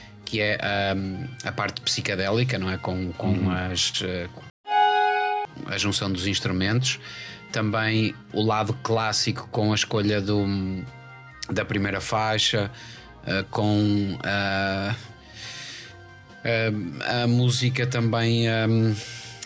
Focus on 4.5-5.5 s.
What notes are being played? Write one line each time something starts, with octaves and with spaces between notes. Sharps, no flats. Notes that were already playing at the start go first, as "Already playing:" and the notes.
G#4 F#5 G#5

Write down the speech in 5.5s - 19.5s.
a junção dos instrumentos, também o lado clássico com a escolha do, da primeira faixa, eh, com a a, a música também um, uh,